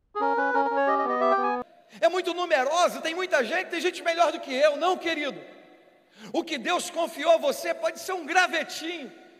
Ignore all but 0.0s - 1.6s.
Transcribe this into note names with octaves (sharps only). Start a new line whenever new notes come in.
G#4
C#4 A#4
C#4 B4
C#4 A#4
A#4
C#4
C#5
G4 D#5
D#5
B3
D#5
G4 E5
G5
B3
G#5